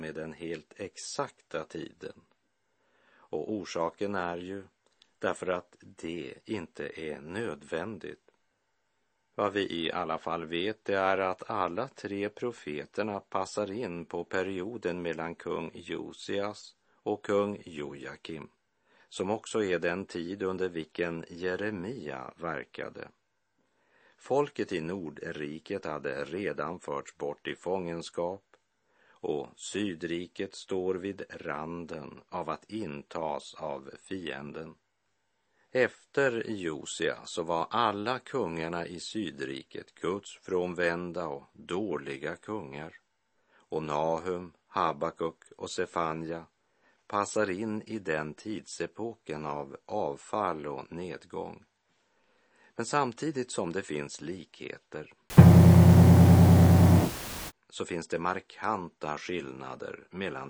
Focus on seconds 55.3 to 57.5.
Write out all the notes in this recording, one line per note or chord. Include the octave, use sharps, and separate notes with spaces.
F#2 B2 E3 F3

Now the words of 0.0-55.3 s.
med den helt exakta tiden. Och orsaken är ju därför att det inte är nödvändigt. Vad vi i alla fall vet det är att alla tre profeterna passar in på perioden mellan kung Josias och kung Jojakim, som också är den tid under vilken Jeremia verkade. Folket i Nordriket hade redan förts bort i fångenskap och Sydriket står vid randen av att intas av fienden. Efter Josia så var alla kungarna i Sydriket Guds frånvända och dåliga kungar. Och Nahum, Habakuk och Sefanja passar in i den tidsepoken av avfall och nedgång. Men samtidigt som det finns likheter